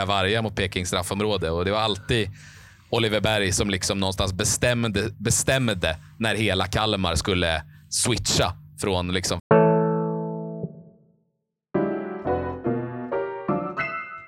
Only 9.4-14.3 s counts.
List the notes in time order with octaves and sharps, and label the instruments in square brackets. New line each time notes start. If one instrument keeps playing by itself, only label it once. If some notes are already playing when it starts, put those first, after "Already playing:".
[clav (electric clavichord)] E3 A3 A4 C#5
[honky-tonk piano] F#3 G#3 D4 E4 F4 G4
F1 D4 F#4 B4
B2 A#3 F4
G4 A#4 C#5
F3 F#3 D4 F4 D6 E6
D#6 E6 F#6 B6 C7 E7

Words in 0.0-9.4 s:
vargar mot Pekings straffområde. Och det var alltid Oliver Berg som liksom någonstans bestämde, bestämde när hela Kalmar skulle switcha från liksom